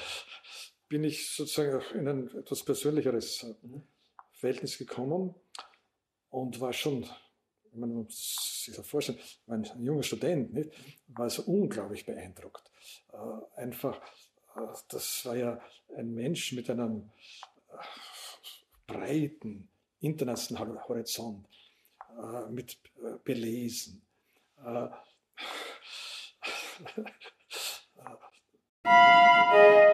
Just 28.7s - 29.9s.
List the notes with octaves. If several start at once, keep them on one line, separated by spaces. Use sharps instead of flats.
F5 B5
G#4 D#5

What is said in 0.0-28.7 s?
bin ich sozusagen in ein etwas persönlicheres mhm. Verhältnis gekommen und war schon man muss sich das vorstellen, ein junger Student nicht, war so unglaublich beeindruckt. Äh, einfach, äh, das war ja ein Mensch mit einem äh, breiten internationalen Horizont, mit Belesen.